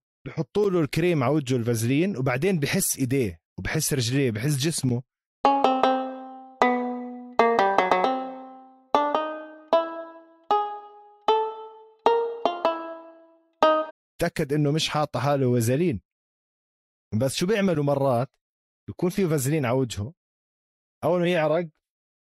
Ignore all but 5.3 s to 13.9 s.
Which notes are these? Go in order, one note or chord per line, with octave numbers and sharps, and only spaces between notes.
C#4
C4
C4
B3
A#3
G3
F#3
F#3
C4
D4
D#4
E4
G#4
A4
A#4
F4
E4
D#4